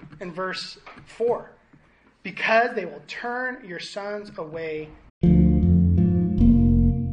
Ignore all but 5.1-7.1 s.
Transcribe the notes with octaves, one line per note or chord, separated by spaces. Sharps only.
D2 F3
F2
G#2 F3
F1 A#3